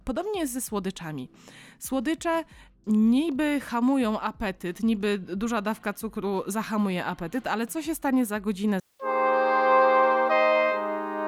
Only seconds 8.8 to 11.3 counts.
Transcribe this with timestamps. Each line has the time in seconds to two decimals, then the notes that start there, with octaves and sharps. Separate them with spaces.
9.02 A#3 D#4 G4 G#4 C5
10.30 C5 D#5
10.72 G#3 D#4 G4